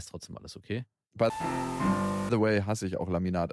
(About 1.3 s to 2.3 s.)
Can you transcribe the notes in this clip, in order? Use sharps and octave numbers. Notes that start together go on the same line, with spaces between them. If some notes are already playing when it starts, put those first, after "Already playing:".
Already playing: A5
F1 F2 C3 F3
G1 G2 F3 C6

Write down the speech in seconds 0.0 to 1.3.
ist trotzdem alles okay. By